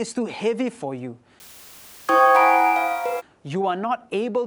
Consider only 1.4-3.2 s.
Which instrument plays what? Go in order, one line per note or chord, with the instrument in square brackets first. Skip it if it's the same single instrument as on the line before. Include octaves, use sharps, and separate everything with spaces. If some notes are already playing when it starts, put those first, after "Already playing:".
[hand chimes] E4 C5 G5 C#6 D#6 G#6
F#5 G#5 A#5 B5 D7
F5
B4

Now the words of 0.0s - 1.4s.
is too heavy for you.